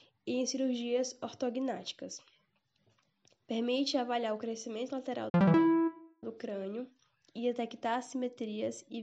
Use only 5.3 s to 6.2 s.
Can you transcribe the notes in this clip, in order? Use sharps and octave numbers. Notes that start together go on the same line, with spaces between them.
F3
G3
E3
E4